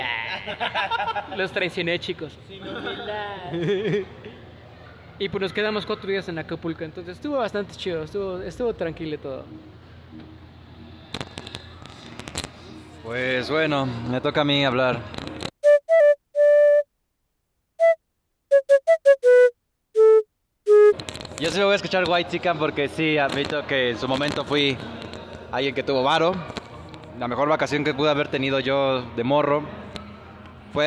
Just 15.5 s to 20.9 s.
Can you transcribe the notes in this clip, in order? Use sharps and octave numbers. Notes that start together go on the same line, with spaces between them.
D5
E5
D5
D5
E5
C#5
C#5
E5
C#5
B4
A4
G#4